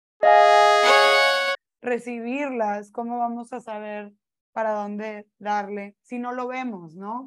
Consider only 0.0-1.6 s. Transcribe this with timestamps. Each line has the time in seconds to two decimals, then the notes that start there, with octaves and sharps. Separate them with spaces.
0.23 G#4 D#5 F5 G#5
0.83 C#5 F#5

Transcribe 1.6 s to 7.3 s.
recibirlas, ¿cómo vamos a saber para dónde darle? Si no lo vemos, ¿no?